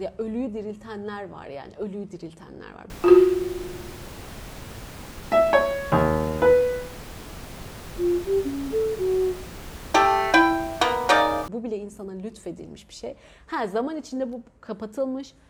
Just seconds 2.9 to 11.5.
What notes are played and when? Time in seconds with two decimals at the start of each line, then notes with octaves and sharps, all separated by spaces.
3.04 F4 F#4
5.32 E5
5.53 C#5
5.92 D#2
6.42 B4
7.98 F4
8.26 G4
8.44 C#4
8.72 A4
8.98 F#4
9.94 A3 G4 A4
10.34 E4 G5
10.81 A#3 B3
11.09 C#3 A#3 D#4 D5